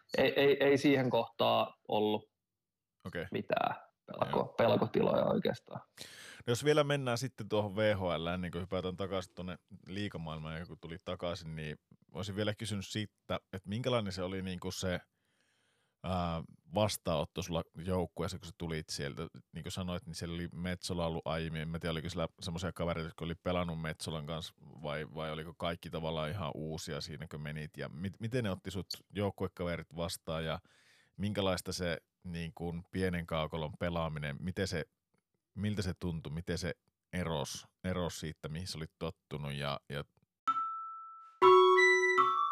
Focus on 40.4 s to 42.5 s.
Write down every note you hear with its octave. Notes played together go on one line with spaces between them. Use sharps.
E6
F#4 B5 C#6 E6
B6
C#6 D6 E6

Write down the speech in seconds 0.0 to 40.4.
ei, ei, ei siihen kohtaa ollut okay. mitään pelko, pelkotiloja oikeastaan. Jos vielä mennään sitten tuohon VHL, niin kun hypätään takaisin tuonne liikamaailmaan ja kun tuli takaisin, niin olisin vielä kysynyt siitä, että minkälainen se oli niin kuin se ää, vastaanotto sulla joukkueessa, kun sä tulit sieltä. Niin kuin sanoit, niin siellä oli Metsola ollut aiemmin. En tiedä, oliko siellä semmoisia kavereita, jotka oli pelannut Metsolan kanssa vai, vai oliko kaikki tavallaan ihan uusia siinä, kun menit. Ja mit, miten ne otti sut joukkuekaverit vastaan ja minkälaista se niin kuin pienen kaakolon pelaaminen, miten se, miltä se tuntui, miten se eros, eros siitä, mihin sä olit tottunut ja, ja